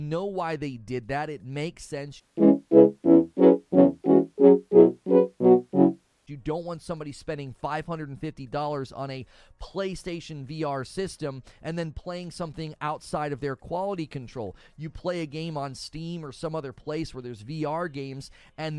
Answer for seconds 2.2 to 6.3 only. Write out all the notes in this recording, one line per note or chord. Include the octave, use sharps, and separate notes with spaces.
E3 G#3 C#4
C#3 G#3 E4 G#4 B4
E2 E3 C#4 E4
F#3 C#4 E4 G#4 B4
E2 C#3 F#3 C#4
E3 G#3 C#4 F#4
F#3 C#4 G#4
B2 F#3 E4 G#4
F#3 C#4 G#4 B4
B2 F#3 B3 F#4
C#3 F#3 C#4 E4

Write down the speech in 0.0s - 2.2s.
know why they did that. It makes sense.